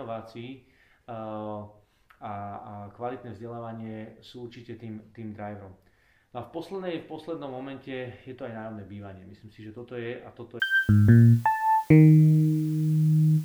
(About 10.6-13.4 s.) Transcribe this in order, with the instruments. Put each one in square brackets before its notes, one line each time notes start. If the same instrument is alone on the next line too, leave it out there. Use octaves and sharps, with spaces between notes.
[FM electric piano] G6
G#2
A#2
A5
D#3